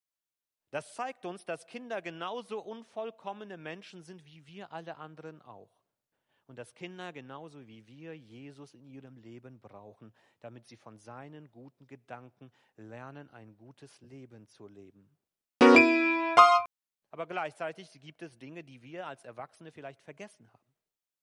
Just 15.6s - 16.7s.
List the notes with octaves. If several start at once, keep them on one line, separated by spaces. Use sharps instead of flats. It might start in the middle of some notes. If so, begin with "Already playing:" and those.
B3 C#4 F#4 A#4
E4 D7 D#7
F5 C6 D#6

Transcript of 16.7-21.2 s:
Aber gleichzeitig gibt es Dinge, die wir als Erwachsene vielleicht vergessen haben,